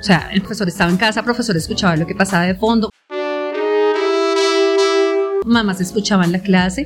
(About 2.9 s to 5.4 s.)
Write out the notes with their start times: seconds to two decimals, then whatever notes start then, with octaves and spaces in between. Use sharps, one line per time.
3.11 D4 F#4
3.53 D#4 G#4
3.94 E4 G4
4.36 E4
4.78 E4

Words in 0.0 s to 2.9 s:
O sea, el profesor estaba en casa, el profesor escuchaba lo que pasaba de fondo,